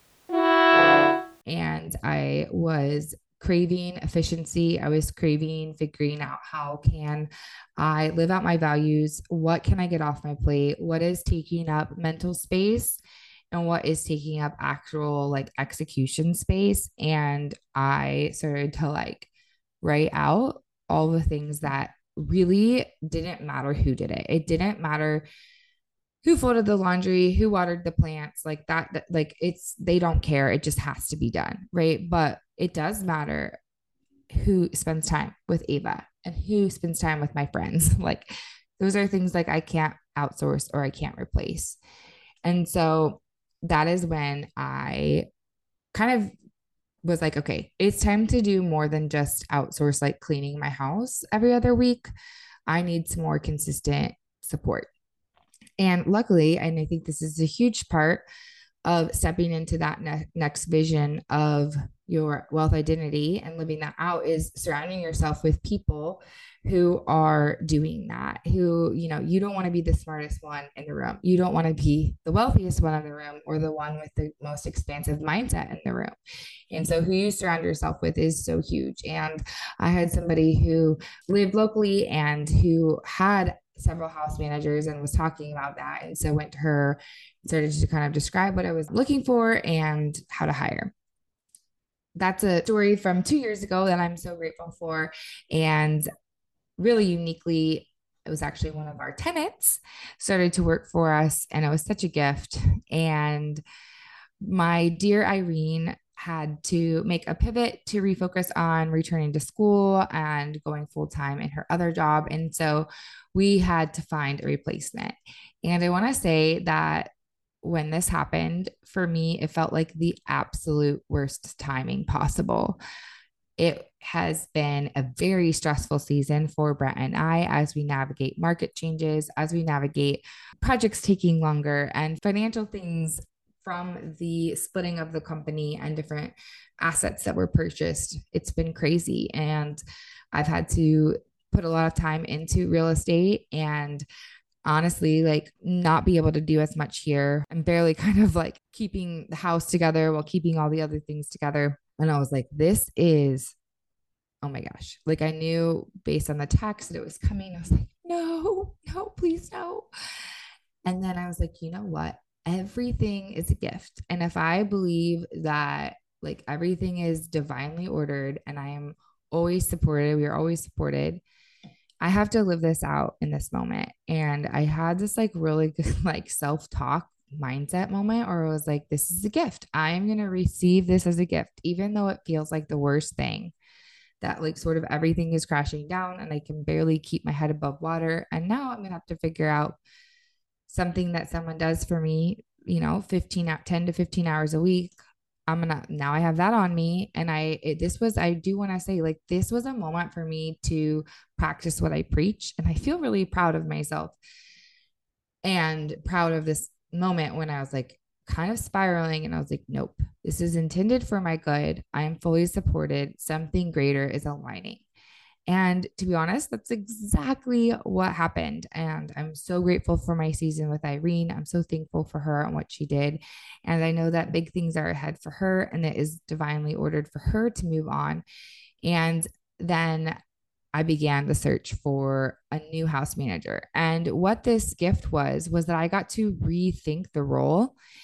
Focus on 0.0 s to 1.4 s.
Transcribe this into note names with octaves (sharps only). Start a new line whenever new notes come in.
E4 F#4
G2 D3 F3